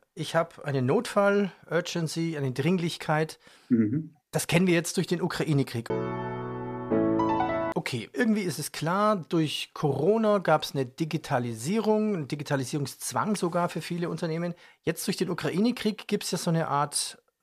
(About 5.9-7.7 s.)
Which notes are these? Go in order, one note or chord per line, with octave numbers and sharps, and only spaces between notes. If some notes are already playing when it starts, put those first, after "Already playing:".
Already playing: B2 F#3 B3 E4 A4
A2 E3 A3 C#4 E4
B5
A5
F#5
E5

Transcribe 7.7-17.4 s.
Okay, irgendwie ist es klar, durch Corona gab es eine Digitalisierung, einen Digitalisierungszwang sogar für viele Unternehmen. Jetzt durch den Ukraine-Krieg gibt es ja so eine Art